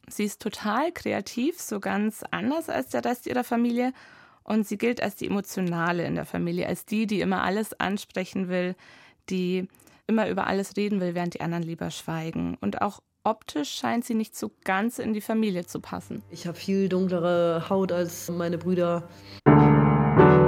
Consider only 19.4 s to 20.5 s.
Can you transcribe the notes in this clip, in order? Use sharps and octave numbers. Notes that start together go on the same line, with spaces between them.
E1 D2 D3
E2 D3 F#3 D4 B4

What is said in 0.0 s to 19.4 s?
Sie ist total kreativ, so ganz anders als der Rest ihrer Familie. Und sie gilt als die Emotionale in der Familie, als die, die immer alles ansprechen will, die immer über alles reden will, während die anderen lieber schweigen. Und auch optisch scheint sie nicht so ganz in die Familie zu passen. Ich habe viel dunklere Haut als meine Brüder.